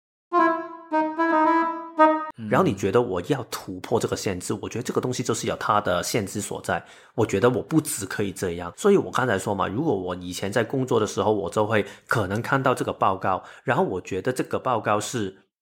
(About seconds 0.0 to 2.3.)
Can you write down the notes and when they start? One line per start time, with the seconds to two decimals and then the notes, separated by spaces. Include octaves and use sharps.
0.33 F4
0.38 E4
0.92 D#4
1.18 E4
1.31 D#4
1.45 E4
1.99 D#4